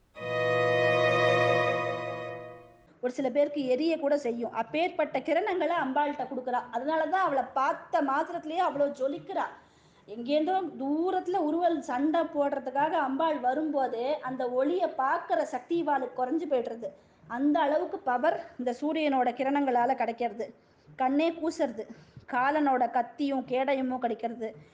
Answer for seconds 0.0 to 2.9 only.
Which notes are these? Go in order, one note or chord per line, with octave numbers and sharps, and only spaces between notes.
A#2 E3 B4 C#5 D#5 D#6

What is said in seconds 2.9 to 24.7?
ஒரு சில பேருக்கு எரிய கூட செய்யும். அப்பேற்பட்ட கிரணங்களை அம்பாள்கிட்ட கொடுக்குறா. அதனால தான் அவளை பார்த்த மாத்திரத்திலேயே அவ்வளோ ஜொலிக்கிறா. எங்கேருந்தோ தூரத்தில் உருவல் சண்டை போடுறதுக்காக அம்பாள் வரும்போதே அந்த ஒளியை பார்க்குற சக்தி இவாளுக்கு குறைஞ்சு போய்டுறது. அந்த அளவுக்கு பவர் இந்த சூரியனோட கிரணங்களால் கிடைக்கிறது. கண்ணே கூசுறது காலனோட கத்தியும் கேடயமும் கிடைக்கிறது.